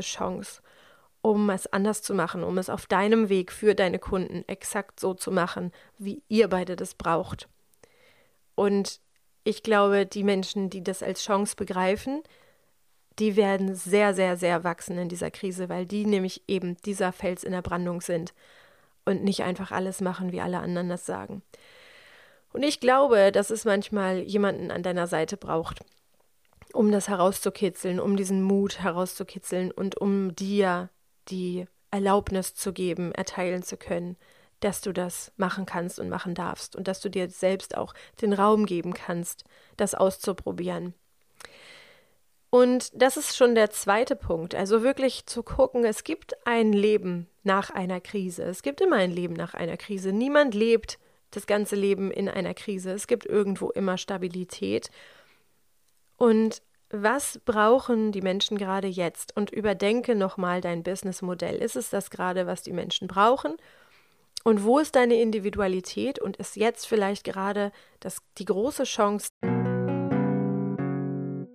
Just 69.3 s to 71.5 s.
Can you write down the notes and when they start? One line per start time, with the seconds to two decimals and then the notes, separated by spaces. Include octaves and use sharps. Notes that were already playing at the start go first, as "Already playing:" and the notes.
69.43 B2 F#3 A#3
69.65 B3
69.88 C#4
70.11 C#3 G3 B3
70.78 C#3 F#3